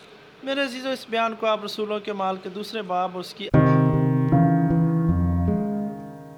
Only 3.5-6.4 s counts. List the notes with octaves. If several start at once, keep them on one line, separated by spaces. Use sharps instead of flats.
C3 D#3
C3
C#3 E3
E3
F2
G#3